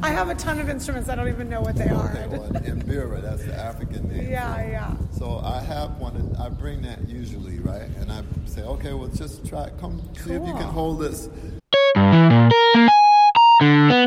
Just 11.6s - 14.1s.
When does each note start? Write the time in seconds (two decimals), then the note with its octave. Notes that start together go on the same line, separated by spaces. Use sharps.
11.74 C#5
11.96 G2
12.12 E3
12.30 A#2
12.51 A#4
12.75 A#3
12.88 G#5
13.36 A#5
13.61 D3
13.90 B3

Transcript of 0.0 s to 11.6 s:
I have a ton of instruments. I don't even know what they are. Okay, well, Mbira, that's the African name. yeah, yeah. So I have one, and I bring that usually, right? And I say, okay, well, just try, come see if you can hold this.